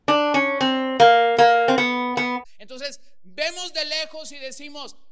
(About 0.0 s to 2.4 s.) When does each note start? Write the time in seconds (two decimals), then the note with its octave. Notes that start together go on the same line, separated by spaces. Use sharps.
0.08 D4
0.34 C#4
0.61 C4
1.00 A#3
1.38 A#3
1.68 C4
1.78 B3
2.17 B3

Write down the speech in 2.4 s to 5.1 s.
Entonces, vemos de lejos y decimos,